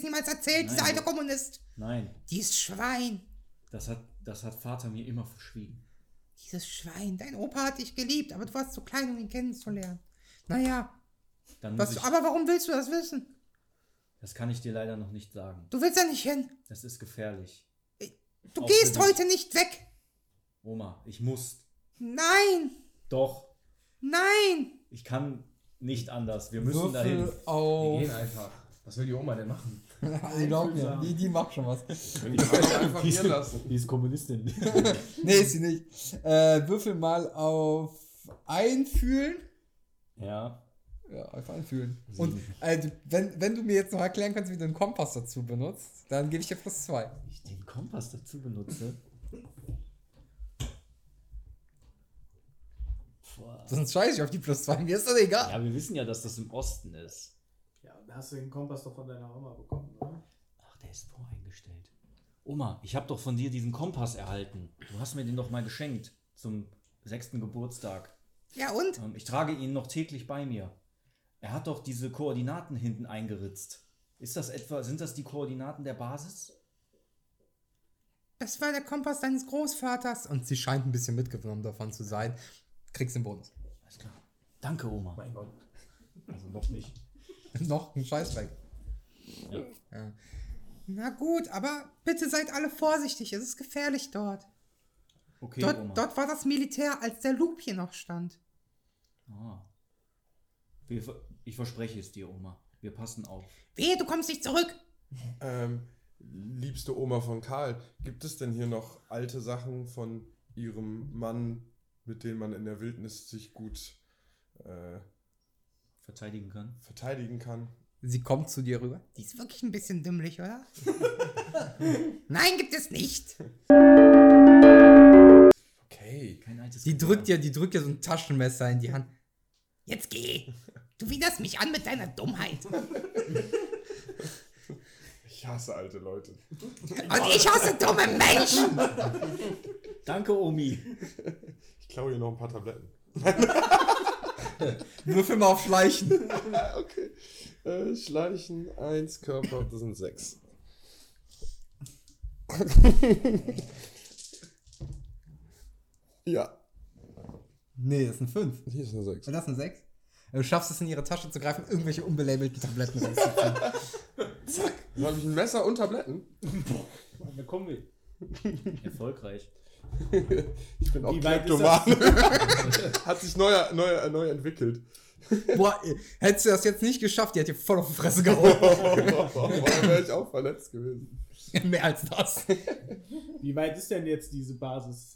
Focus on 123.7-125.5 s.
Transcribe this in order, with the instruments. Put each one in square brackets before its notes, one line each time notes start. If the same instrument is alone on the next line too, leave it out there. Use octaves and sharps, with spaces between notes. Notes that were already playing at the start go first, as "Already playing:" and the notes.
Already playing: [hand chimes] C#4 D5
E4
A4
C#4
C#4
E4
A4 D5
C#4
C#4
F#4
A4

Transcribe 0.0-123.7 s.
niemals erzählt, dieser alte Kommunist. Nein, Dieses Schwein. das hat, das hat Vater mir immer verschwiegen. Dieses Schwein. Dein Opa hat dich geliebt, aber du warst zu klein, um ihn kennenzulernen. Naja, Dann was, ich, aber warum willst du das wissen? das kann ich dir leider noch nicht sagen. Du willst ja nicht hin. Das ist gefährlich. Du Auch gehst heute nicht weg. Oma, ich muss. Nein, Doch, nein. ich kann nicht anders. Wir müssen dahin. Würfel Wir auf. gehen einfach. Was will die Oma denn machen? Glaub mir, die, die macht schon was. Wenn die Frau einfach hier lassen. Die ist Kommunistin. Nee, ist sie nicht. Äh, würfel mal auf Einfühlen. ja. Ja, auf Einfühlen. Und äh, wenn, wenn du mir jetzt noch erklären kannst, wie du einen Kompass dazu benutzt, dann gebe ich dir plus zwei. Ich den Kompass dazu benutze. Boah. Sonst scheiße ich auf die plus zwei. Mir ist das egal. Ja, wir wissen ja, dass das im Osten ist. Ja, da hast du den Kompass doch von deiner Oma bekommen, oder? Ach, der ist voreingestellt. Oma, ich habe doch von dir diesen Kompass erhalten. Du hast mir den doch mal geschenkt zum sechsten Geburtstag. Ja, und? Ähm, Ich trage ihn noch täglich bei mir. Er hat doch diese Koordinaten hinten eingeritzt. Ist das etwa, sind das die Koordinaten der Basis? Das war der Kompass deines Großvaters. Und sie scheint ein bisschen mitgenommen davon zu sein. Kriegst den Bonus. Alles klar. Danke, Oma. Mein Gott. Also noch nicht. Noch ein Scheißdreck. Ja. Ja. Na gut, aber bitte seid alle vorsichtig. Es ist gefährlich dort. Okay, Dort, Oma. dort war das Militär, als der Loop hier noch stand. Ah. Wir, ich verspreche es dir, Oma. Wir passen auf. Wehe, du kommst nicht zurück. Ähm, liebste Oma von Karl, gibt es denn hier noch alte Sachen von ihrem Mann, mit denen man in der Wildnis sich gut äh, Verteidigen kann. verteidigen kann? Sie kommt zu dir rüber. Die ist wirklich ein bisschen dümmlich, oder? Nein, gibt es nicht.